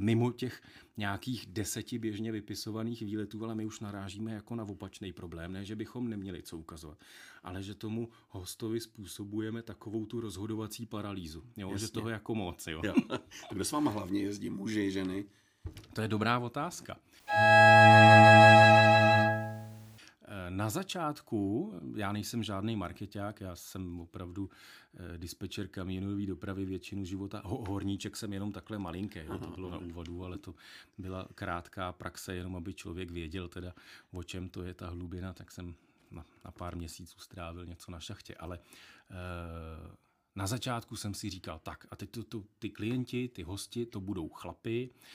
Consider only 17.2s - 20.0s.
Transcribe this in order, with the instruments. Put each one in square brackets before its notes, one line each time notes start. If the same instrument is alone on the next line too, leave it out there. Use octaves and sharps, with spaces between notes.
[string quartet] A2 E5 G#5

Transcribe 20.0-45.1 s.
Eh, na začátku, já nejsem žádný marketák, já jsem opravdu eh, dispečer kamionové dopravy většinu života. Horníček jsem jenom takhle malinký, jo, to bylo na úvodu, ale to byla krátká praxe, jenom aby člověk věděl teda, o čem to je ta hlubina, tak jsem na, na pár měsíců strávil něco na šachtě, ale uh, na začátku jsem si říkal, tak a teď to, to, ty klienti, ty hosti, to budou chlapy,